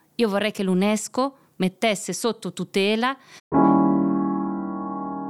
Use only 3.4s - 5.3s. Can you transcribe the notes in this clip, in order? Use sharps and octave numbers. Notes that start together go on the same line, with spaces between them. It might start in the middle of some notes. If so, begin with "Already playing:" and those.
D#3 G3 A#3 C#4 E4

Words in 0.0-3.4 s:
Io vorrei che l'UNESCO mettesse sotto tutela